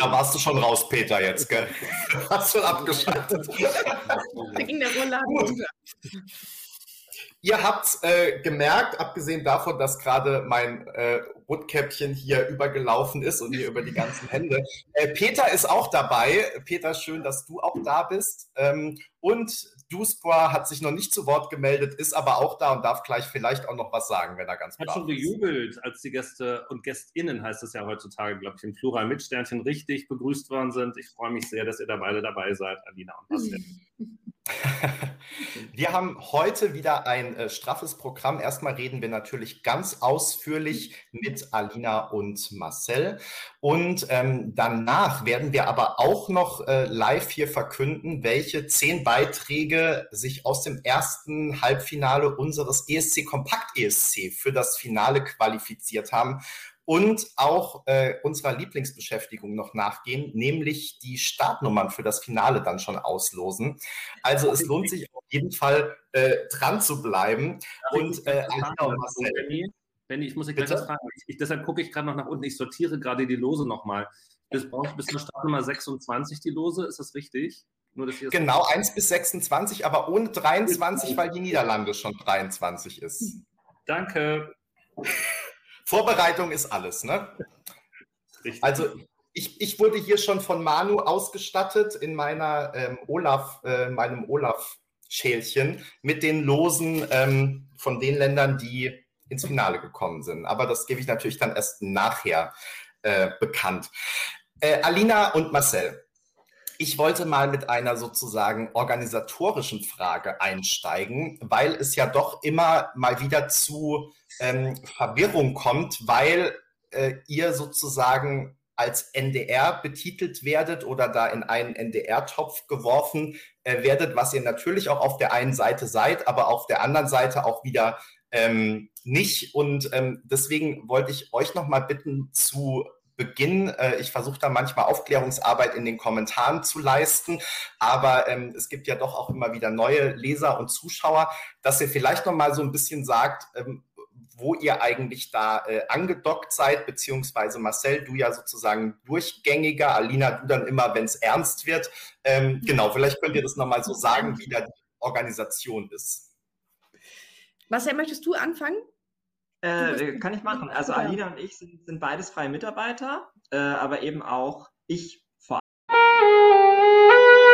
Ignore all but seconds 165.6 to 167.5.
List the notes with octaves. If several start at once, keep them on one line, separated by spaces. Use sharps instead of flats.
A#4
G#4
G4
G#4
B4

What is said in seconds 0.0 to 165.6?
Da warst du schon raus, Peter, jetzt, gell? Hast du abgeschaltet. da ging der Rollladen Ihr habt äh, gemerkt, abgesehen davon, dass gerade mein äh, Rotkäppchen hier übergelaufen ist und mir über die ganzen Hände. Äh, Peter ist auch dabei. Peter, schön, dass du auch da bist. Ähm, und Duspra hat sich noch nicht zu Wort gemeldet, ist aber auch da und darf gleich vielleicht auch noch was sagen, wenn er ganz Hat schon gejubelt, als die Gäste und GästInnen, heißt es ja heutzutage, glaube ich, im Plural mit Sternchen richtig begrüßt worden sind. Ich freue mich sehr, dass ihr da beide dabei seid, Alina und Marcel. Wir haben heute wieder ein äh, straffes Programm. Erstmal reden wir natürlich ganz ausführlich mit Alina und Marcel. Und ähm, danach werden wir aber auch noch äh, live hier verkünden, welche zehn Beiträge sich aus dem ersten Halbfinale unseres ESC Kompakt ESC für das Finale qualifiziert haben und auch äh, unserer Lieblingsbeschäftigung noch nachgehen, nämlich die Startnummern für das Finale dann schon auslosen. Also es lohnt sich auf jeden Fall äh, dran zu bleiben. und äh, genau, Marcel, Benni, ich muss dich gleich was fragen. Ich, ich, deshalb gucke ich gerade noch nach unten. Ich sortiere gerade die Lose nochmal. Das braucht bis zur Startnummer 26 die Lose, ist das richtig? Nur, genau, 1 bis 26, aber ohne 23, weil die Niederlande schon 23 ist. Danke. Vorbereitung ist alles, ne? Richtig. Also ich, ich wurde hier schon von Manu ausgestattet in meiner ähm, Olaf, äh, meinem Olaf-Schälchen mit den Losen ähm, von den Ländern, die ins Finale gekommen sind. Aber das gebe ich natürlich dann erst nachher äh, bekannt. Äh, Alina und Marcel, ich wollte mal mit einer sozusagen organisatorischen Frage einsteigen, weil es ja doch immer mal wieder zu ähm, Verwirrung kommt, weil äh, ihr sozusagen als NDR betitelt werdet oder da in einen NDR-Topf geworfen äh, werdet, was ihr natürlich auch auf der einen Seite seid, aber auf der anderen Seite auch wieder ähm, nicht. Und ähm, deswegen wollte ich euch noch mal bitten zu Beginn. Äh, ich versuche da manchmal Aufklärungsarbeit in den Kommentaren zu leisten, aber ähm, es gibt ja doch auch immer wieder neue Leser und Zuschauer, dass ihr vielleicht noch mal so ein bisschen sagt, ähm, wo ihr eigentlich da äh, angedockt seid, beziehungsweise Marcel, du ja sozusagen durchgängiger, Alina, du dann immer, wenn es ernst wird. Ähm, genau, vielleicht könnt ihr das nochmal so sagen, wie da die Organisation ist. Marcel, möchtest du anfangen? Äh, kann ich machen. Also Alina und ich sind, sind beides freie Mitarbeiter, äh, aber eben auch ich vor